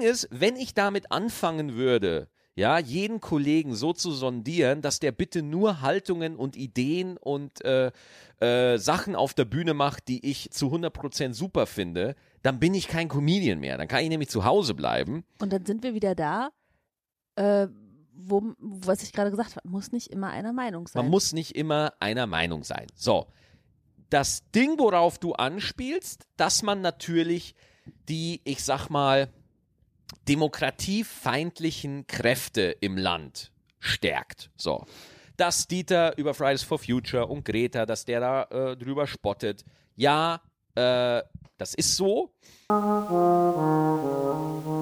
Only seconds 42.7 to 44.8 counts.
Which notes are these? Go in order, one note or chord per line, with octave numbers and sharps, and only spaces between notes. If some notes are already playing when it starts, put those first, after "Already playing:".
Already playing: G#3
F3
D#3
C#3
D#3
D#3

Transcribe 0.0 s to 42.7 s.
ist, wenn ich damit anfangen würde, ja, jeden Kollegen so zu sondieren, dass der bitte nur Haltungen und Ideen und äh, äh, Sachen auf der Bühne macht, die ich zu 100% super finde, dann bin ich kein Comedian mehr. Dann kann ich nämlich zu Hause bleiben. Und dann sind wir wieder da, äh, wo, was ich gerade gesagt habe, muss nicht immer einer Meinung sein. Man muss nicht immer einer Meinung sein. So. Das Ding, worauf du anspielst, dass man natürlich die, ich sag mal, demokratiefeindlichen Kräfte im Land stärkt. So. Dass Dieter über Fridays for Future und Greta, dass der da äh, drüber spottet. Ja, äh, das ist so.